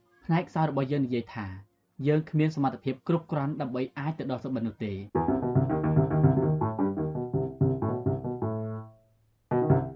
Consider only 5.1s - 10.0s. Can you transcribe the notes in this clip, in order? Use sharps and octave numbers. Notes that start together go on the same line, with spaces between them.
E2 E3
C2 C3
B2
C2 C3
D#2 D#3
D#2 D#3
C2 C3
D#2 D#3
C2 C3
C3
D#2 D#3
A2 A3
G2 G3
D#2 D#3
B2
C2 C3
C2 C3
A2
B2
C2 C3
B2
A2
B2
D#3
C2 C3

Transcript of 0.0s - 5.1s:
ផ្នែកខ្សោយរបស់យើងនិយាយថាយើងគ្មានសមត្ថភាពគ្រប់គ្រាន់ដើម្បីអាចទៅដល់សុបិននោះទេ